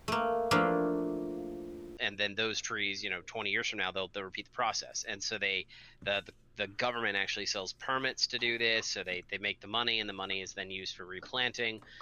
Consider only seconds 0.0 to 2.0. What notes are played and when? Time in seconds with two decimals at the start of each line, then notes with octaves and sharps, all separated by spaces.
0.08 A3 A#3
0.51 F3 A3 A#3 D4 E4 F5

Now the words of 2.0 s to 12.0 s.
And then those trees you know 20 years from now they'll, they'll repeat the process. And so they the, the the government actually sells permits to do this. So they, they make the money and the money is then used for replanting